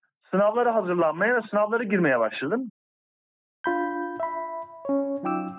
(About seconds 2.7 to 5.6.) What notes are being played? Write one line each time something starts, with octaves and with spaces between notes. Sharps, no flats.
D4 F4 B5 G6
E5 B5
C#4 C#5
F#3 D#4 F4 G5 D6 E6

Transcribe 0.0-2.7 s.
sınavlara hazırlanmaya ve sınavlara girmeye başladım.